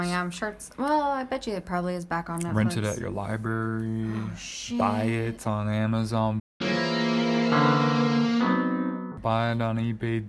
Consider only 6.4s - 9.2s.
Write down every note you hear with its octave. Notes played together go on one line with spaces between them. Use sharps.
E3 A#3 F4 G#4 C5 C#5
D3 C#4 B4
F#3 B3 C4 D#4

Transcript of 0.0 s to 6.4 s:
Oh yeah, I'm sure it's. Well, I bet you it probably is back on Netflix. Rent it at your library. Oh, buy it on Amazon.